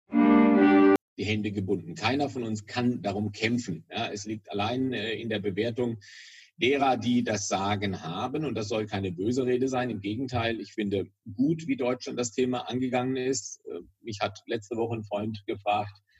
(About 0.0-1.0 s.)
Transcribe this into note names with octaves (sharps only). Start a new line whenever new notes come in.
G3 G#3 A#3 D4
D4 G4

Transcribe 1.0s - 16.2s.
die Hände gebunden. Keiner von uns kann darum kämpfen. Ja, es liegt allein äh, in der Bewertung derer, die das Sagen haben. Und das soll keine böse Rede sein. Im Gegenteil, ich finde gut, wie Deutschland das Thema angegangen ist. Äh, mich hat letzte Woche ein Freund gefragt,